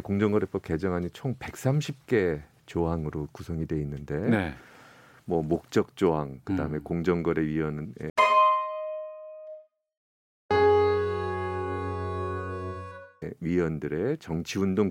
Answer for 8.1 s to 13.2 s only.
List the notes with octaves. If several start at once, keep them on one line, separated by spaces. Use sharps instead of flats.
D#5 C6
F#2 G#4 B4 C#5